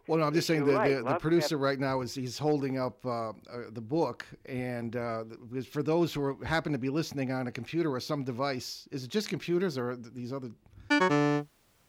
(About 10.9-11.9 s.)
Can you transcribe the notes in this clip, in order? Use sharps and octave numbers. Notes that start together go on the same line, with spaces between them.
D4
F#3
D3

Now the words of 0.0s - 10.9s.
Well, no, I'm just saying the, right. the, the producer right now is he's holding up uh, uh, the book, and uh, for those who are, happen to be listening on a computer or some device, is it just computers or these other?